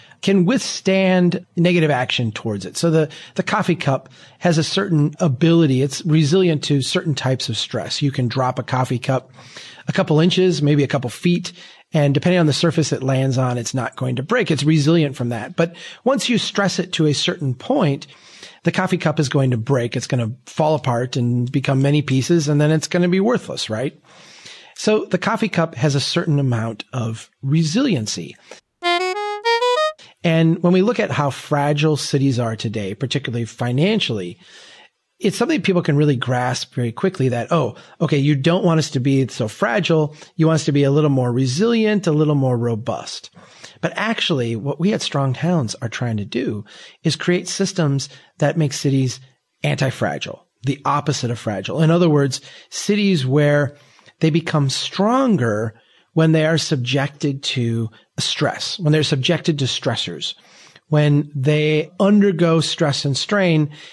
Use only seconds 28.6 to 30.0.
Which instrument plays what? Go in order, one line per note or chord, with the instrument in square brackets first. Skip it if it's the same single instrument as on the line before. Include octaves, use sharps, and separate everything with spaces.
[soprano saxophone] F4
F#4
G#4
A#4
B4
D#5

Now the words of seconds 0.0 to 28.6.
can withstand negative action towards it. So the, the coffee cup has a certain ability. It's resilient to certain types of stress. You can drop a coffee cup a couple inches, maybe a couple feet, and depending on the surface it lands on, it's not going to break. It's resilient from that. But once you stress it to a certain point, the coffee cup is going to break. It's going to fall apart and become many pieces and then it's going to be worthless, right? So the coffee cup has a certain amount of resiliency.